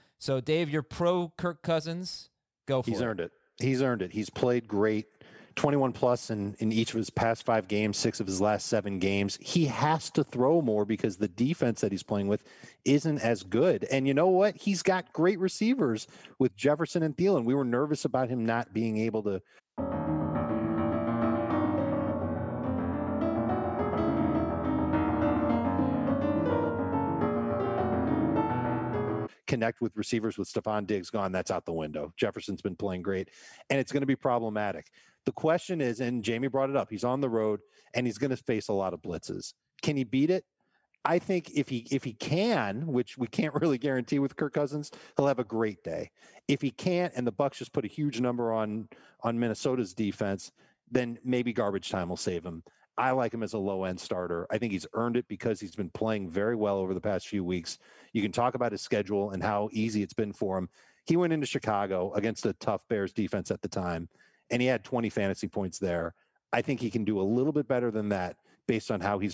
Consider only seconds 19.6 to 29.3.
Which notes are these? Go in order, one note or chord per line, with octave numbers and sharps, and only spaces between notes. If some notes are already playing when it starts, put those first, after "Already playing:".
E1 C#4
D#2
D#3
E1
A#1
A2
E3
A#1
A#1 E4
A#2
A#1 E4
A#2
G1 D#4
G2
D#3 C#4
G1
F#1
E2
B2
F#1
F1 C4
F2
C3 D4
F1
A#1 E4
A#2
A#1 F#4
A#2
E1 G#4
D2 E4
C#3
E1 D#4
E1 E4
E2
C3 D#4
E1
C2 D#4
A#2
C2 D4
A#2
F#1 A#3
F#2
D3 C4
F#1
G#1 C#4
G#2 D4
E3
B4
G#1 A#4
F#1 A#4
F#2
C#3 A4
E3
A#1 G#4
A#2
A#1
A#2 G4
F1 F#4
F2
C#3 D#4
E3
C2 A4
B2
C2
B2
A1 G#4
A2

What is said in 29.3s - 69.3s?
connect with receivers with Stefon Diggs gone. That's out the window. Jefferson's been playing great, and it's going to be problematic. The question is, and Jamie brought it up, he's on the road and he's going to face a lot of blitzes. Can he beat it? I think if he if he can, which we can't really guarantee with Kirk Cousins, he'll have a great day. If he can't, and the Bucs just put a huge number on on Minnesota's defense, then maybe garbage time will save him. I like him as a low end starter. I think he's earned it because he's been playing very well over the past few weeks. You can talk about his schedule and how easy it's been for him. He went into Chicago against a tough Bears defense at the time, and he had 20 fantasy points there. I think he can do a little bit better than that based on how he's